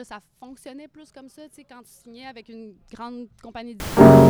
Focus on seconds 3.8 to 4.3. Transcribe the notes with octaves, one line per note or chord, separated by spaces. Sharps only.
F#2 C#3 G3 A#3